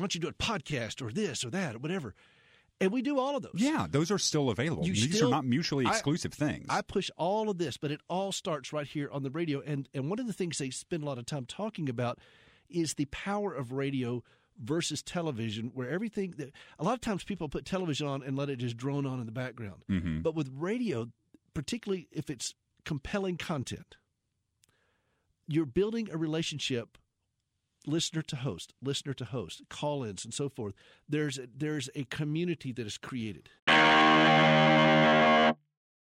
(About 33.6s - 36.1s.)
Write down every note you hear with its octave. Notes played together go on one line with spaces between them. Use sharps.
D#2 D#3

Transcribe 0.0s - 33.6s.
Why don't you do a podcast or this or that or whatever? And we do all of those. Yeah, those are still available. You These still, are not mutually exclusive I, things. I push all of this, but it all starts right here on the radio. And and one of the things they spend a lot of time talking about is the power of radio versus television, where everything that a lot of times people put television on and let it just drone on in the background. Mm-hmm. But with radio, particularly if it's compelling content, you're building a relationship listener to host, listener to host, call ins, and so forth. There's there's a community that is created.